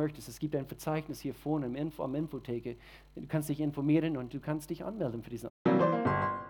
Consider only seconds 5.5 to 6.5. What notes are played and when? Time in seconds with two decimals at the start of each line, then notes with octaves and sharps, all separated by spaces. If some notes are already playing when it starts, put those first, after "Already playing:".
5.65 C3 E3 F#3 G3 A#3
5.79 E3 C5 D5
5.92 A#3
6.05 G1 C6
6.22 C6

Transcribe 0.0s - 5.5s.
möchtest. Es gibt ein Verzeichnis hier vorne im Info, am Infotheke. Du kannst dich informieren und du kannst dich anmelden für diesen